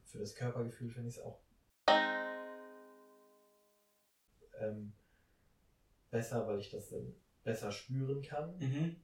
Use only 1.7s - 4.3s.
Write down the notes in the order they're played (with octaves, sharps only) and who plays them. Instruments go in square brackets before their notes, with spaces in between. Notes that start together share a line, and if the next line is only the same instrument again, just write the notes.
[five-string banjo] G#3 C4 D#4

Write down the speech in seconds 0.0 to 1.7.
Für das Körpergefühl finde ich es auch